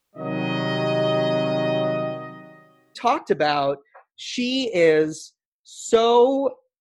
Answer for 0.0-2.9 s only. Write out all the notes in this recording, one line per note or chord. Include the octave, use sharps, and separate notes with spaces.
C3 D#3 F#3 G3 D#5